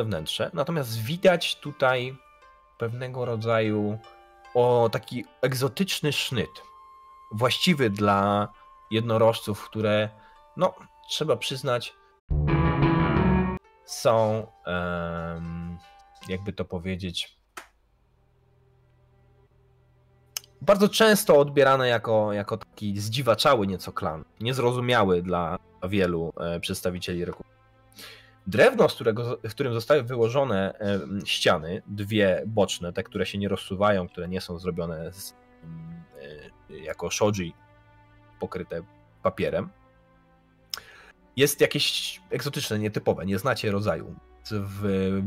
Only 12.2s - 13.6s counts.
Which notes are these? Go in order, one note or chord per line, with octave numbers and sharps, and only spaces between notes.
D2
C#3 E3
C#3
C#3 E3
D2
C#2 F#3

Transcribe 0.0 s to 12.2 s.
wnętrze, natomiast widać tutaj pewnego rodzaju o taki egzotyczny sznyt, właściwy dla jednorożców, które, no, trzeba przyznać,